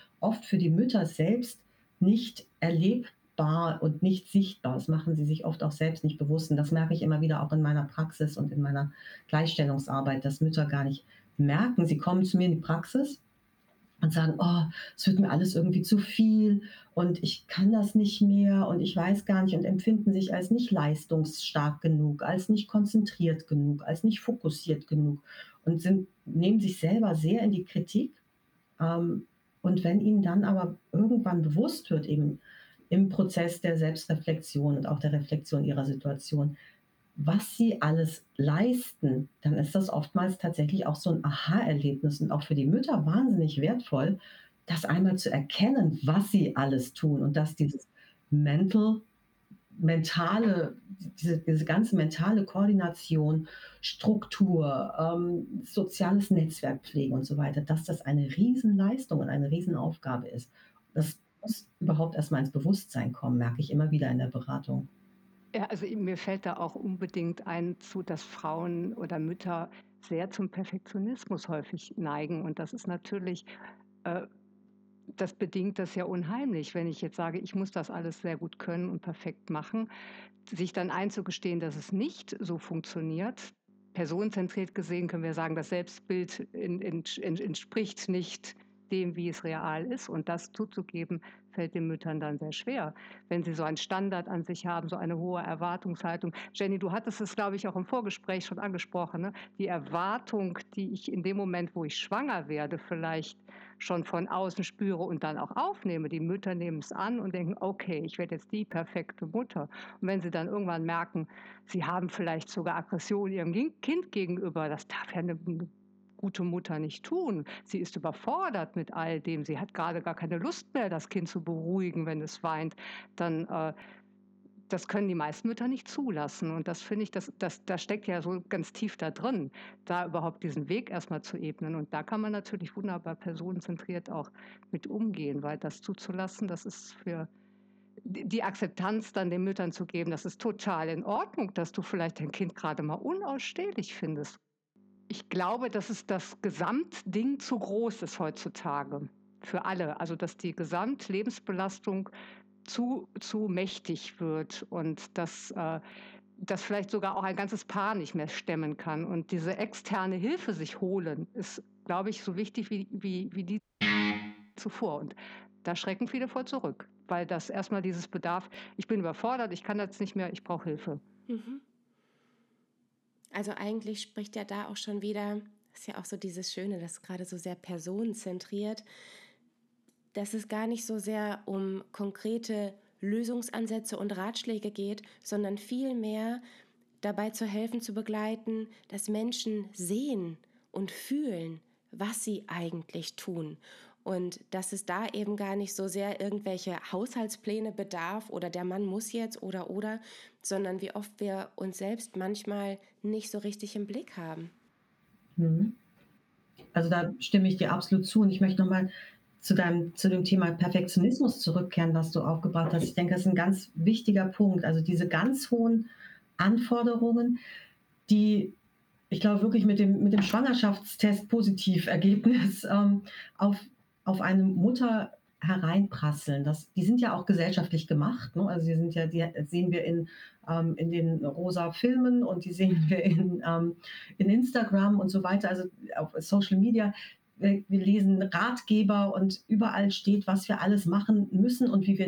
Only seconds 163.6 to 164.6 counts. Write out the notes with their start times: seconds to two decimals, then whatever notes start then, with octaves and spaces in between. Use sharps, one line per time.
163.82 G#2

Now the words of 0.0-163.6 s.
oft für die Mütter selbst nicht erlebbar und nicht sichtbar. Das machen sie sich oft auch selbst nicht bewusst. Und das merke ich immer wieder auch in meiner Praxis und in meiner Gleichstellungsarbeit, dass Mütter gar nicht merken, sie kommen zu mir in die Praxis und sagen, oh, es wird mir alles irgendwie zu viel und ich kann das nicht mehr und ich weiß gar nicht und empfinden sich als nicht leistungsstark genug, als nicht konzentriert genug, als nicht fokussiert genug und sind, nehmen sich selber sehr in die Kritik. Ähm, und wenn ihnen dann aber irgendwann bewusst wird, eben im Prozess der Selbstreflexion und auch der Reflexion ihrer Situation, was sie alles leisten, dann ist das oftmals tatsächlich auch so ein Aha-Erlebnis und auch für die Mütter wahnsinnig wertvoll, das einmal zu erkennen, was sie alles tun und dass dieses mental, mentale, diese, diese ganze mentale Koordination, Struktur, ähm, soziales Netzwerkpflege und so weiter, dass das eine Riesenleistung und eine Riesenaufgabe ist. Das muss überhaupt erstmal ins Bewusstsein kommen, merke ich immer wieder in der Beratung. Ja, also mir fällt da auch unbedingt ein zu, dass Frauen oder Mütter sehr zum Perfektionismus häufig neigen. Und das ist natürlich äh, das bedingt das ja unheimlich, wenn ich jetzt sage, ich muss das alles sehr gut können und perfekt machen, sich dann einzugestehen, dass es nicht so funktioniert. Personenzentriert gesehen können wir sagen, das Selbstbild in, in, in, entspricht nicht dem, wie es real ist. Und das zuzugeben, fällt den Müttern dann sehr schwer, wenn sie so einen Standard an sich haben, so eine hohe Erwartungshaltung. Jenny, du hattest es, glaube ich, auch im Vorgespräch schon angesprochen. Ne? Die Erwartung, die ich in dem Moment, wo ich schwanger werde, vielleicht schon von außen spüre und dann auch aufnehme. Die Mütter nehmen es an und denken, okay, ich werde jetzt die perfekte Mutter. Und wenn sie dann irgendwann merken, sie haben vielleicht sogar Aggression ihrem Kind gegenüber, das darf ja eine gute Mutter nicht tun. Sie ist überfordert mit all dem. Sie hat gerade gar keine Lust mehr, das Kind zu beruhigen, wenn es weint. Dann äh, das können die meisten Mütter nicht zulassen. Und das finde ich, das, das, das steckt ja so ganz tief da drin, da überhaupt diesen Weg erstmal zu ebnen. Und da kann man natürlich wunderbar personenzentriert auch mit umgehen, weil das zuzulassen, das ist für die Akzeptanz dann den Müttern zu geben, das ist total in Ordnung, dass du vielleicht dein Kind gerade mal unausstehlich findest ich glaube, dass es das Gesamtding zu groß ist heutzutage für alle. Also dass die Gesamtlebensbelastung zu, zu mächtig wird und dass äh, das vielleicht sogar auch ein ganzes Paar nicht mehr stemmen kann. Und diese externe Hilfe sich holen, ist, glaube ich, so wichtig wie, wie, wie die